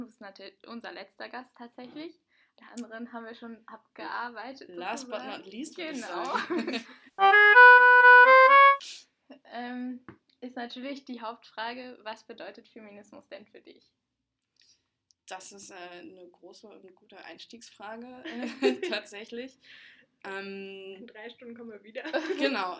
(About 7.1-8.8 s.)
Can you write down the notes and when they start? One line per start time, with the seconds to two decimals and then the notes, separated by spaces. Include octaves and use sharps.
7.21 G4
7.32 G#4
7.55 B4
7.79 B4
8.02 B4
8.26 C5
8.49 C#5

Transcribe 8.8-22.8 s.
ähm, ist natürlich die Hauptfrage, was bedeutet Feminismus denn für dich? Das ist äh, eine große und gute Einstiegsfrage äh, tatsächlich. Ähm, In drei Stunden kommen wir wieder. genau,